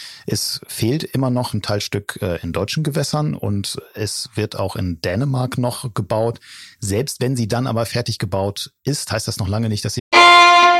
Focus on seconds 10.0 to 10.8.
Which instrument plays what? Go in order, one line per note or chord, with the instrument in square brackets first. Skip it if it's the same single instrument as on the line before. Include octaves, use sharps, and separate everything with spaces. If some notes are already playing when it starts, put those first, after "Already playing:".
[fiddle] F4